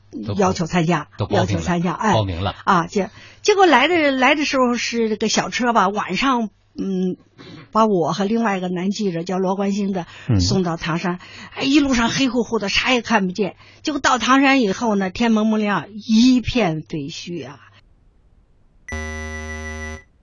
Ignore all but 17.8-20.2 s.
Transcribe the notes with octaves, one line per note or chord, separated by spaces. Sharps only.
D#2 B6